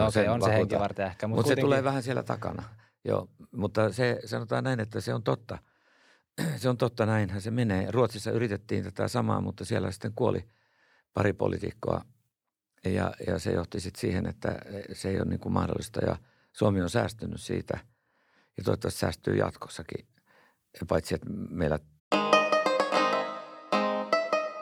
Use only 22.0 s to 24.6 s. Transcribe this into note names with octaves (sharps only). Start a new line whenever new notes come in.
D#3 G#3
D#5
D#5
C5
C#5
D#3 G#3 C4 D#4
E5
G#3 C4 D#4
E5
D#5